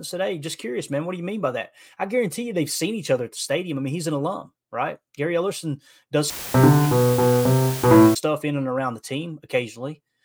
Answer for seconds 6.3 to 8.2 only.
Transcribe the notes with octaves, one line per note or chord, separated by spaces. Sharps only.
C3
D3
B2
B2
C3
B2
A2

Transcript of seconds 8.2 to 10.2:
stuff in and around the team occasionally.